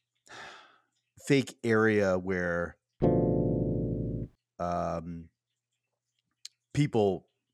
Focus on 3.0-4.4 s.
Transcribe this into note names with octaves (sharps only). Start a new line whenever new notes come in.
A1 B2 D3 F3